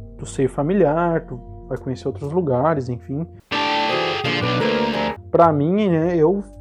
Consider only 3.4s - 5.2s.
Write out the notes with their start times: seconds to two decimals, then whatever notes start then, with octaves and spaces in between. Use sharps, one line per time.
3.52 A2 D4 G4 A4 A5
3.89 E3 F#4 G#4 C5
4.25 A#2 D3 F3 G3
4.42 B1 D4 B4
4.60 D2 A#3 A4 B4 C5
4.93 F3 G3 C4 G#4 A#4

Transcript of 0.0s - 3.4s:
do seio familiar, tu vai conhecer outros lugares, enfim.